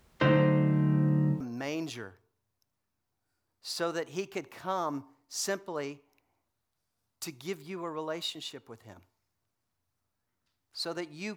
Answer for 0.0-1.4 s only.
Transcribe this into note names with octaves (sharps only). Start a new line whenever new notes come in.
D3 F#3 A3 C4 D#4 C5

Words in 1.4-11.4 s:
manger, so that He could come simply to give you a relationship with Him, so that you